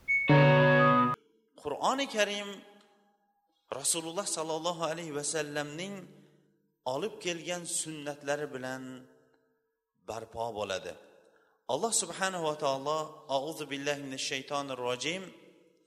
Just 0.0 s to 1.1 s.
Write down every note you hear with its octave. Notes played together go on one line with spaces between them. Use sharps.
C#7
B2 D3 F#4 C#5 A#5
D#6